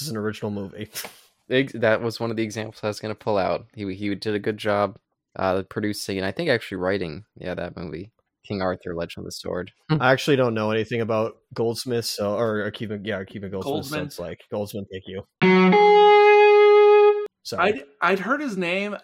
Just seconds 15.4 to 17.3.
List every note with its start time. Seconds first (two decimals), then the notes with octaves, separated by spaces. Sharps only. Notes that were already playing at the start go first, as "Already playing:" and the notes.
15.43 F#3
15.73 G#4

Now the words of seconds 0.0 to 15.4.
is an original movie? That was one of the examples I was going to pull out. He he did a good job uh, producing and I think actually writing. Yeah, that movie, King Arthur: Legend of the Sword. I actually don't know anything about Goldsmith, so or Akiva, yeah, Akiva Goldsmith. So Goldsman. it's like Goldsmith, thank you.